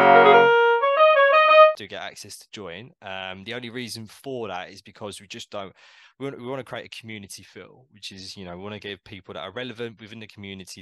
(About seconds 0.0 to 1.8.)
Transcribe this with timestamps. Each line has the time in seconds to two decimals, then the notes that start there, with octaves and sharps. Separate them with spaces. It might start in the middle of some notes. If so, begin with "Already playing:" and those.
Already playing: C#3 F#3 A#3
0.12 A#4
0.22 G#4
0.32 A#4
0.80 C#5
0.97 D#5
1.14 C#5
1.30 D#5
1.48 D#5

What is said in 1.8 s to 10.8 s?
to get access to join. Um, the only reason for that is because we just don't we want, we want to create a community feel, which is you know we want to give people that are relevant within the community